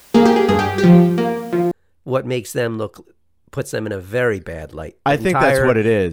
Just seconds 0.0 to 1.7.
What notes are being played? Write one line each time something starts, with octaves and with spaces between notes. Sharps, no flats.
A#3 G#4
G4
G#4
G2 G#4
G4
G4
F3
A#3
F3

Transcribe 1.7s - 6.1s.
what makes them look puts them in a very bad light. I think that's what it is.